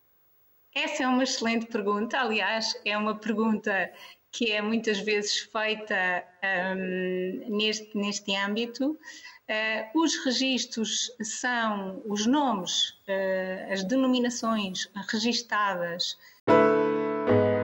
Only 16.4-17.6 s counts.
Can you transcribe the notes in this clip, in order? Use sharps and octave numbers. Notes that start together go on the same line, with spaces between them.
D3 A3 E4 B4
G#2 G#3 B3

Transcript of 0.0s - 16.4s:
Essa é uma excelente pergunta. Aliás, é uma pergunta que é muitas vezes feita um, neste, neste âmbito. Uh, os registros são os nomes, uh, as denominações registadas